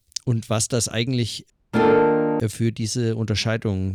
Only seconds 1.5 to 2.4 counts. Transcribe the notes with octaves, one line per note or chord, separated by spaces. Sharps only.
D#3 A#3 D4 F4 A4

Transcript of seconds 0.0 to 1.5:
und was das eigentlich